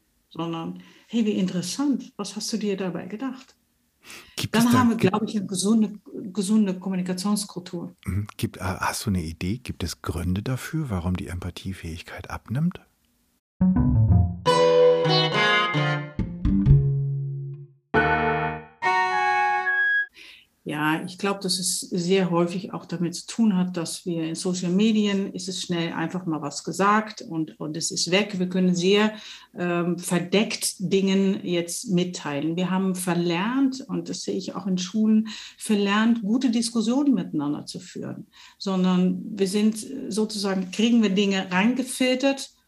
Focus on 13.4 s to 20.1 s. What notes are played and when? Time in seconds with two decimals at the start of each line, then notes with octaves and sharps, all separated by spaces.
13.61 F#3
13.76 D1 C2 D3 B3
13.95 A2
14.08 F2 A2 F3
14.46 E2 B4
15.05 D#3 F#4
15.32 F3 G#3 A#3
15.74 D3 F3
16.19 F3
16.45 G3 D4
16.66 C#3 F4
17.94 D#2 A4 F#6
18.83 F#4 A#5
19.12 G#5
19.66 G#6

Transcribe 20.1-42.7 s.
Ja, ich glaube, dass es sehr häufig auch damit zu tun hat, dass wir in Social Medien ist es schnell einfach mal was gesagt und, und es ist weg. Wir können sehr ähm, verdeckt Dingen jetzt mitteilen. Wir haben verlernt, und das sehe ich auch in Schulen, verlernt, gute Diskussionen miteinander zu führen, sondern wir sind sozusagen, kriegen wir Dinge reingefiltert,